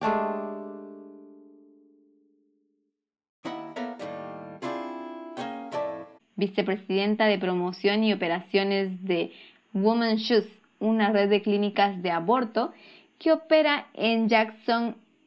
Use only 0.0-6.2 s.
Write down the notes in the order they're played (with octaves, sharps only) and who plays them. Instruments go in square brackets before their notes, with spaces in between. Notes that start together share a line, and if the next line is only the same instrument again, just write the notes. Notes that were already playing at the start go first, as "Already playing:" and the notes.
[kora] G#3 A3 D4 G4
[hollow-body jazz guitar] D#2 D#4 E4 D#5 F#5 B5
A#3 B3 A4 A#4 C#5 E5
D#2 A2 F3 G3
C4 D4 E4 F4 G#4
A#3 C#4 F4 G#4 C#5 G5
F2 A2 E4 D5 A5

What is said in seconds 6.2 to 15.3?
vicepresidenta de promoción y operaciones de Women's Shoes, una red de clínicas de aborto que opera en Jackson,